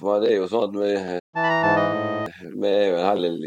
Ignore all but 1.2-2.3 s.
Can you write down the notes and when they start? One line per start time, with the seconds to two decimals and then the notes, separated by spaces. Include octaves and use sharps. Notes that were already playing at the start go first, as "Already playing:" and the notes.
1.35 E3 A5
1.43 B5
1.49 A#5
1.63 G#2 A5
1.76 D#5
1.90 A2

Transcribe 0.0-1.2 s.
For det er jo sånn at vi,